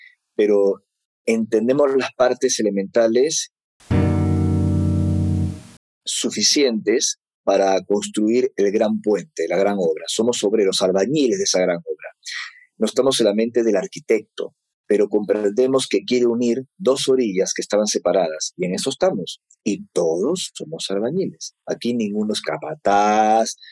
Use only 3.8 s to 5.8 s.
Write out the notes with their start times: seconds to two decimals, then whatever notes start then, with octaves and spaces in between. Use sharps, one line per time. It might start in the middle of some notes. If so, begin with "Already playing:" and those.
3.91 F#2 A#2 D3 D#3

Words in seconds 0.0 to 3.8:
pero entendemos las partes elementales